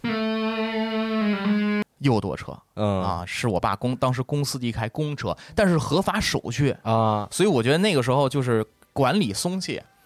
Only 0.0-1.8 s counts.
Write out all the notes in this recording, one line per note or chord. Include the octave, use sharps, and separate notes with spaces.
A#3
A3
G#3
G3
G#3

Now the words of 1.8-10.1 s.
右舵车嗯啊，是我爸公当时公司的一台公车，但是合法手续，啊，所以我觉得那个时候就是管理松懈。